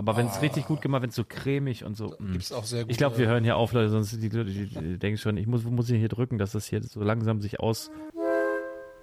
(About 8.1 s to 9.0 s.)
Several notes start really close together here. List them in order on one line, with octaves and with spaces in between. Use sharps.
E4 G#4 C5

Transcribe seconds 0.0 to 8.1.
Aber wenn es Ah. richtig gut gemacht, wenn es so cremig und so. mm. Gibt's auch sehr gut. Ich glaube, wir hören hier auf, Leute, sonst die, Leute, die, die denken schon, ich muss, muss hier drücken, dass das hier so langsam sich aus.